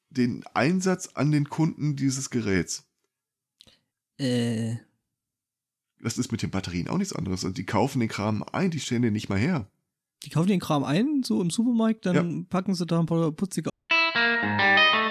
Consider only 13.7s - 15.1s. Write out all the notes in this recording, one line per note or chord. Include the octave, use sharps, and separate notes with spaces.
E4
A#3
G#2
G3
D#5
A3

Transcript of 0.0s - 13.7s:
den Einsatz an den Kunden dieses Geräts. Äh, Das ist mit den Batterien auch nichts anderes. Und die kaufen den Kram ein, die stellen den nicht mal her. die kaufen den Kram ein, so im Supermarkt, dann packen sie da ein paar putzige